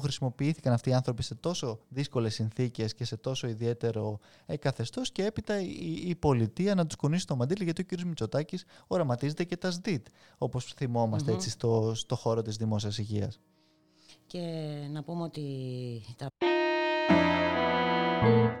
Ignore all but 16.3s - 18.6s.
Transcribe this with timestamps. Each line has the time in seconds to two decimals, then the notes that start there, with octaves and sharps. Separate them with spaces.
16.42 D#4 F4
17.09 F2 D4 E4
17.54 B3
18.22 A#2 A3 A#4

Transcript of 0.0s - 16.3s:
χρησιμοποιήθηκαν αυτοί οι άνθρωποι σε τόσο δύσκολες συνθήκες και σε τόσο ιδιαίτερο ε, καθεστώς και έπειτα η, η πολιτεία να τους κουνήσει το μαντίλι, γιατί ο κ. Μητσοτάκης οραματίζεται και τα ΣΔΙΤ, όπως έτσι στο, στο χώρο της δημόσιας υγείας. Και να πούμε ότι τα